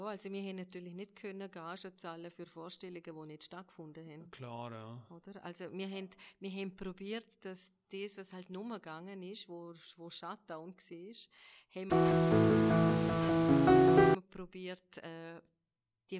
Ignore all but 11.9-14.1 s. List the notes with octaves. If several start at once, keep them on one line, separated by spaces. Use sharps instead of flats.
E3 F#4
E3
A2
A2
E3
E3
E3
E3
C#3
C#3 F#4
E3
G4